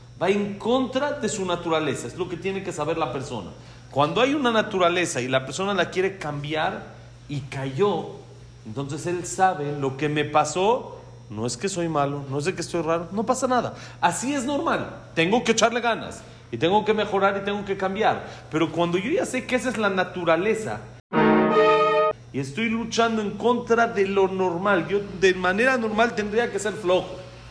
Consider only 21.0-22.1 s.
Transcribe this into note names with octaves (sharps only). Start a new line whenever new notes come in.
D#3 F#3 A3
A4 D#5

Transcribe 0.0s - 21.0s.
Va en contra de su naturaleza. Es lo que tiene que saber la persona. Cuando hay una naturaleza y la persona la quiere cambiar y cayó, entonces él sabe lo que me pasó. No es que soy malo, no es de que estoy raro, no pasa nada. Así es normal. Tengo que echarle ganas y tengo que mejorar y tengo que cambiar. Pero cuando yo ya sé que esa es la naturaleza